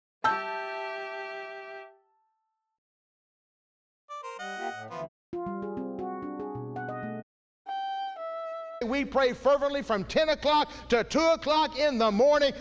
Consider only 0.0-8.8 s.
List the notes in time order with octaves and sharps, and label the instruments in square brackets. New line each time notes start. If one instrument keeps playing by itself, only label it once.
[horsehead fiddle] G4 E5 [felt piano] A5 E6 G6
[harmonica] D5
A#4 C5
[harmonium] G3 [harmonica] D#5 F#5
[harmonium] A#3 F4 G4
A2
[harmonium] D2 E3 [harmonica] F3 B3 F4
[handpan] F4
G3
G#4
C4
F#4
D4
G#4
B2
F#5
D#5
A3
[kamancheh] G5
E5